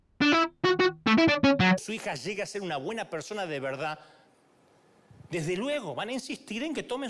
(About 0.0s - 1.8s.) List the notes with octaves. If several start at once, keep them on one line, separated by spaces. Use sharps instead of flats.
D4
E4
F#4
F#4
A3
E4
D4
C#4
F#3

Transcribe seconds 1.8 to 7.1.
su hija llegue a ser una buena persona de verdad, desde luego van a insistir en que tomen